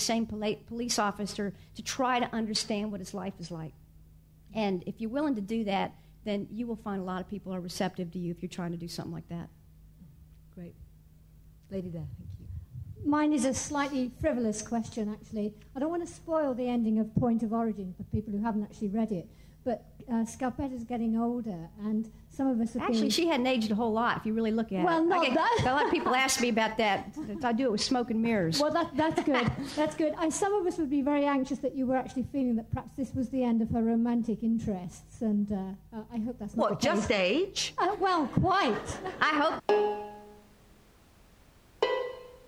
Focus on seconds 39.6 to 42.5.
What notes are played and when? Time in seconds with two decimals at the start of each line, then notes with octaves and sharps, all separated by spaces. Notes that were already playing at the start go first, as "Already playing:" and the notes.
39.69 G#3
41.82 B4 C5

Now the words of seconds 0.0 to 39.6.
same poli- police officer to try to understand what his life is like. And if you're willing to do that, then you will find a lot of people are receptive to you if you're trying to do something like that. Great. Lady there, thank you. Mine is a slightly frivolous question, actually. I don't want to spoil the ending of Point of Origin for people who haven't actually read it, but uh, Scarpetta's getting older, and some of us have Actually, been... she hadn't aged a whole lot, if you really look at well, it. Well, no, that... a lot of people ask me about that. I do it with smoke and mirrors. Well, that, that's good. that's good. And some of us would be very anxious that you were actually feeling that perhaps this was the end of her romantic interests, and uh, uh, I hope that's not What, just age? Uh, well, quite. I hope